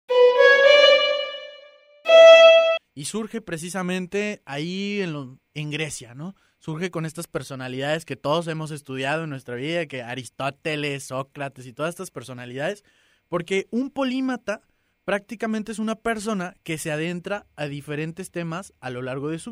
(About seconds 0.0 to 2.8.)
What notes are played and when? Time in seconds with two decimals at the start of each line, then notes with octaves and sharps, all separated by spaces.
0.10 B4
0.38 C#5
0.66 D5
2.08 E5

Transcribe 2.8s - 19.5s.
y surge precisamente ahí en, lo- en Grecia, ¿no? Surge con estas personalidades que todos hemos estudiado en nuestra vida, que Aristóteles, Sócrates y todas estas personalidades, porque un polímata prácticamente es una persona que se adentra a diferentes temas a lo largo de su